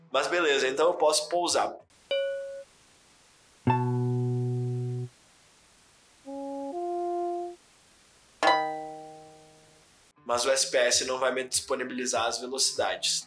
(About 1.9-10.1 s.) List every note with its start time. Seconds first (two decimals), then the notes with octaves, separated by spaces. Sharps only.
2.11 C#5
3.67 B2 A5
6.27 C#4
6.73 F4
8.43 D#3 B5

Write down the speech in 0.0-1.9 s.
Mas beleza, então eu posso pousar.